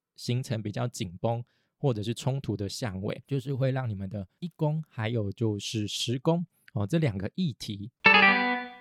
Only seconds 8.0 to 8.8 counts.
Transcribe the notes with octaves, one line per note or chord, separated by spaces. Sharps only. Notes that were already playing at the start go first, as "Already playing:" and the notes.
G3 A4
G#4
G4
B3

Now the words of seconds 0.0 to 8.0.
形成比较紧绷或者是冲突的相位，就是会让你们的一宫还有就是十宫哦这两个议题。